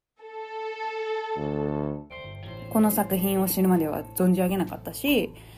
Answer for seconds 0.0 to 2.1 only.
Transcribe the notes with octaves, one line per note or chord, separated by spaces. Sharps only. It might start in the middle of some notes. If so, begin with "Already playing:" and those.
A4
D2